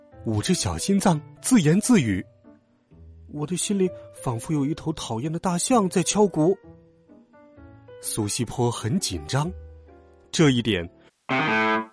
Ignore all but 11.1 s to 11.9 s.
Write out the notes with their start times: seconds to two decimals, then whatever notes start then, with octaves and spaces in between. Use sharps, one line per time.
11.31 C3
11.39 D#3
11.47 A2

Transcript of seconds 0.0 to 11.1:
捂着小心脏，自言自语：“我的心里仿佛有一头讨厌的大象在敲鼓。”苏西坡很紧张，这一点